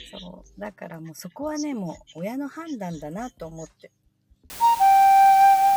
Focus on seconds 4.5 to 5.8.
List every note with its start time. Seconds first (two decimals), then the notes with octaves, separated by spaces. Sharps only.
4.61 A#5
4.79 G5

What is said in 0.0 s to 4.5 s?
そう。だからもうそこはね、もう親の判断だなと思って。